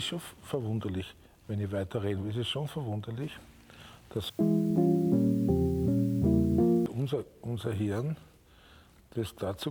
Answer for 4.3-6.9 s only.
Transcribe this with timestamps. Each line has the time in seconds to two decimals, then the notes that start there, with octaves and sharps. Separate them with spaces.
4.39 E3 G#3 E4
4.76 E3 G3 C#4 F4
5.12 A#2 G3 A#3 C#4
5.49 E2 C#3 F3 C4 G4
5.85 A#2 G3 C#4
6.21 E2 C#3 G3 A#3 E4
6.58 F3 A#3 F4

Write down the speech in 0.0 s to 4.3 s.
schon verwunderlich, wenn ich weiter rede, es ist schon verwunderlich, dass